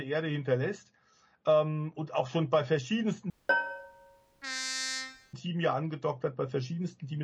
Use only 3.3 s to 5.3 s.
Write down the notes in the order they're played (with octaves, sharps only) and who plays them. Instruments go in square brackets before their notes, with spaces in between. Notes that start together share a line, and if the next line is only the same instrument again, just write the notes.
[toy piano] C#5 A#5
[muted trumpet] C4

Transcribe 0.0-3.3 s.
Erde hinterlässt. Ähm, und auch schon bei verschiedensten